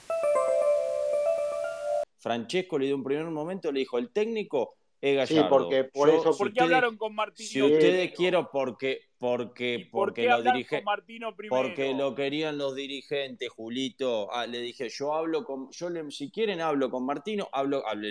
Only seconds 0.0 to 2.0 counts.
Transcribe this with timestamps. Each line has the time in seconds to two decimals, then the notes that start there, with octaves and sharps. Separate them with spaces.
0.10 E5
0.23 D5
0.35 C5
0.48 C5
0.62 D5
1.13 D5
1.26 E5
1.38 D5
1.52 D5
1.64 F5